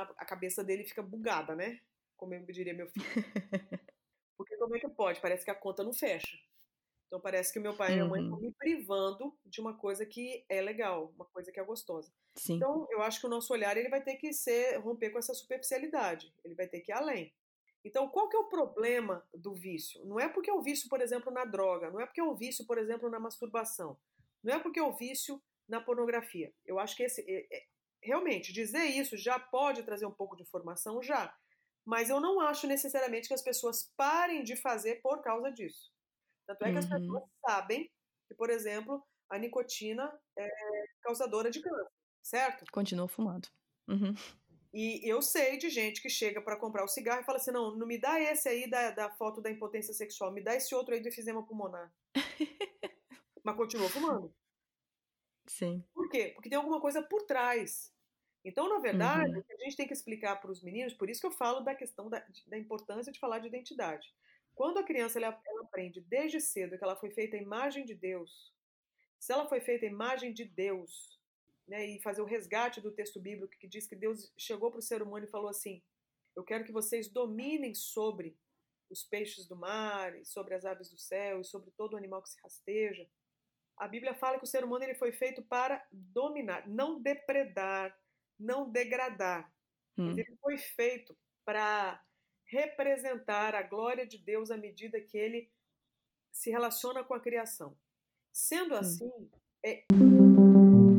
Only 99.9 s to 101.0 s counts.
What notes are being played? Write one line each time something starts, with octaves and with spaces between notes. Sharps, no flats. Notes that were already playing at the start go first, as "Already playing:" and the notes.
Already playing: G3
C4
G3
G3
G3
A#2